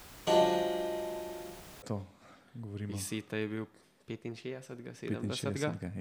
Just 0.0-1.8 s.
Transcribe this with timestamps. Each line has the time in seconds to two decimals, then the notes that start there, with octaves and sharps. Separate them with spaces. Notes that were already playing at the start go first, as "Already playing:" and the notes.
0.27 F3 F#3 G#3 D4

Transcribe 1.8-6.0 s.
to govorimo? Iz Seta je bil 65, 70. 65.